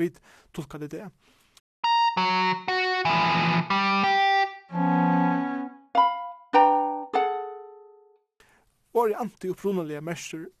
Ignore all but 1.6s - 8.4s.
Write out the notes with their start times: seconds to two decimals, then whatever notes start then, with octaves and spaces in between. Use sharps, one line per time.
1.84 A#5
2.17 F#3
2.68 F#4
3.05 E3 F3
3.70 G3
4.03 G4
4.72 F3 B3 C#4
5.95 F5 B5
6.53 D4 B4 G5 A#5
7.13 G#4 A4 F#5